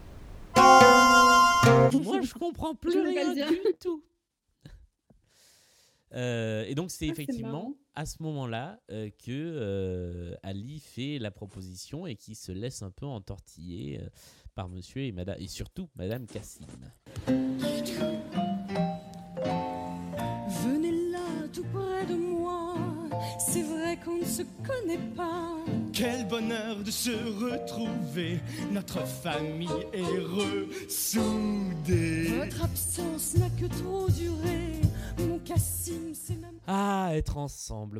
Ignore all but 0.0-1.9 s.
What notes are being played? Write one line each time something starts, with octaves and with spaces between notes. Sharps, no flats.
C4 F#4 F5 C6
B3
C3 A#3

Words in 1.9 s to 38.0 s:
moi je comprends plus Je rien du tout. Euh, et donc c'est Ah, effectivement à ce moment-là euh, que euh, Ali fait la proposition et qui se laisse un peu entortiller euh, par Monsieur et Madame et surtout Madame Cassim. Se connaît pas. Quel bonheur de se retrouver, notre famille est ressoudée. Votre absence n'a que trop duré. Mon Cassim, c'est même Ah, être ensemble.